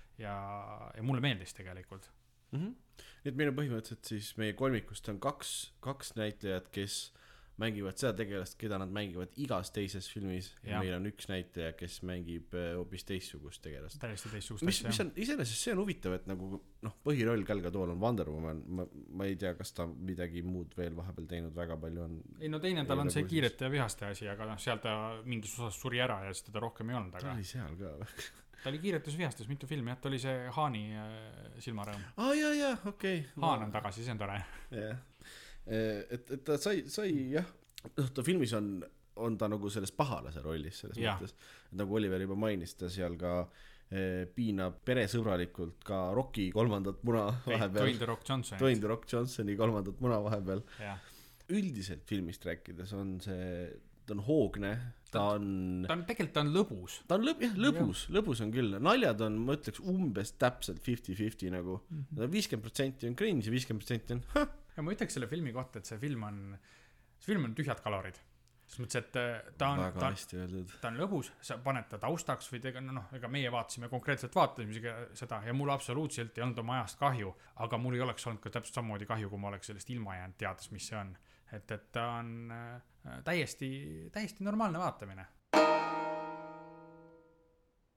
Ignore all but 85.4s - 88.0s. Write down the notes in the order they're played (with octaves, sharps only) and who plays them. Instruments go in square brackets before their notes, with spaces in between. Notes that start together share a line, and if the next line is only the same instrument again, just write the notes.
[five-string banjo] E3 D#4 A#4 D#5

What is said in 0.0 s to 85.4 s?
ja, ja mulle meeldis tegelikult. mm. -hmm. nii et meil on põhimõtteliselt siis meie kolmikust on kaks, kaks näitlejat, kes mängivad seda tegelast, keda nad mängivad igas teises filmis ja meil on üks näitleja, kes mängib äh, hoopis teistsugust tegelast. täiesti teistsugust asja mis. on iseenesest, see on huvitav, et nagu noh, põhiroll Gal Gadot'l on Wonder Woman, ma, ma ei tea, kas ta midagi muud veel vahepeal teinud väga palju on. ei no teine tal on see kiirete ja vihaste asi, aga noh, seal ta mingis osas suri ära ja siis teda rohkem ei olnud, ta aga oli seal ka või? ta oli kiiretes vihastes mitu filmi, jah, ta oli see Haani äh, silmarõõm. aa jaa, jaa, okei. Haan on tagasi, see on tore. jah, et, et ta sai, sai jah, noh, ta filmis on, on ta nagu selles pahalase rollis selles Jah. mõttes. nagu Oliver juba mainis, ta seal ka eh, piinab peresõbralikult ka Rocki kolmandat muna Dwayne vahepeal. The Rock Johnson. Dwayne The Rock Johnsoni kolmandat muna vahepeal. üldiselt filmist rääkides on see, ta on hoogne, ta on, ta on, tegelikult ta on lõbus. ta on lõb-, jah, lõbus, lõbus on küll, naljad on, ma ütleks umbes täpselt fifty-fifty nagu. viiskümmend protsenti on cringe ja viiskümmend protsenti on ja ma ütleks selle filmi kohta, et see film on, see film on tühjad kalorid. selles mõttes, et äh, ta on, ta, ta on lõbus, sa paned ta taustaks või tega-, noh, ega meie vaatasime konkreetselt vaatasime seda ja mul absoluutselt ei olnud oma ajast kahju, aga mul ei oleks olnud ka täpselt samamoodi kahju, kui ma oleks sellest ilma jäänud, teades, mis see on. et, et ta on äh, täiesti, täiesti normaalne vaatamine.